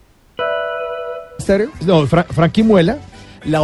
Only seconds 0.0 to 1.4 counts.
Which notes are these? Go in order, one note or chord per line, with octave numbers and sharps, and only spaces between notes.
B4 D5 E5 E6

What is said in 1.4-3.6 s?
Estéreo? No, Fra- Frankie Muela. La